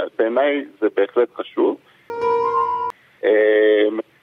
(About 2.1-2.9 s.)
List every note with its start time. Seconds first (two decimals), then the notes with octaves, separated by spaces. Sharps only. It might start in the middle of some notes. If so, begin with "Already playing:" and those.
Already playing: A#4
2.21 A#4 B5
2.42 C6
2.55 A#5
2.62 B5